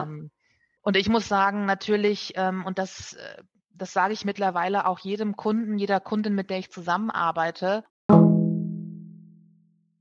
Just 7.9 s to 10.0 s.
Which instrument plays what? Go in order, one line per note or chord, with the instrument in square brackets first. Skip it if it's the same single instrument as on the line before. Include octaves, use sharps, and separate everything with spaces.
[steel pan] E3 G#3